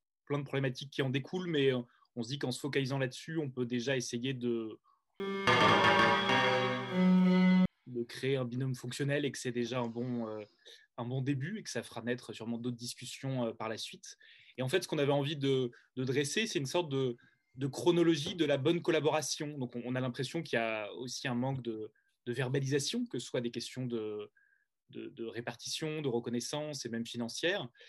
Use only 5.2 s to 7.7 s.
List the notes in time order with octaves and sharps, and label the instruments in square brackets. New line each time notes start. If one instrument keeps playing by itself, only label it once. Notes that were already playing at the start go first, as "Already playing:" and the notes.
Already playing: [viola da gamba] G3
[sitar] A#2
G#2
A2
A2
A2
B2
[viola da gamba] F#3
F#3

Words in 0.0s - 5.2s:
plein de problématiques qui en découlent, mais euh, on se dit qu'en se focalisant là-dessus, on peut déjà essayer de,